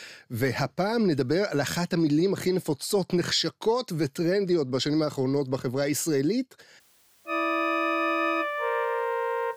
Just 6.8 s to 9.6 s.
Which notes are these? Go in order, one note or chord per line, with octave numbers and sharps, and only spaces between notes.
E4 D5 D#6
A#4 C5